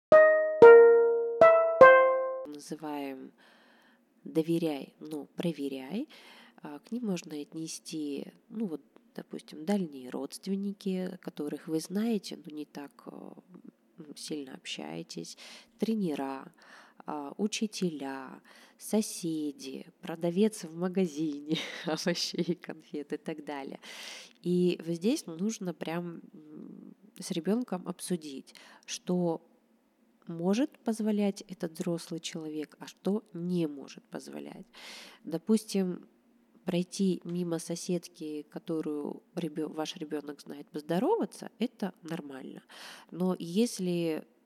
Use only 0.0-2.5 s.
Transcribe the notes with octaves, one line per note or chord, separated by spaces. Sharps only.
D#5
A#4
E5
C5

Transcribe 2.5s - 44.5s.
называем доверяй, но проверяй. А, к ним можно отнести, ну вот, допустим, дальние родственники, которых вы знаете, но не так э, сильно общаетесь, тренера, а, учителя, соседи, продавец в магазине овощей, конфет и так далее. И здесь нужно прям с ребенком обсудить, что может позволять этот взрослый человек, а что не может позволять. Допустим, пройти мимо соседки, которую ваш ребенок знает, поздороваться, это нормально. Но если